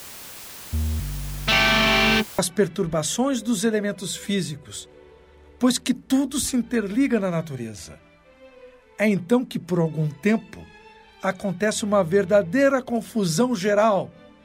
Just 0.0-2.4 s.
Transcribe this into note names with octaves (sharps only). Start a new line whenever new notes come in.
D#2
G1
A3 G4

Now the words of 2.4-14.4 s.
as perturbações dos elementos físicos, pois que tudo se interliga na natureza. É então que, por algum tempo, acontece uma verdadeira confusão geral,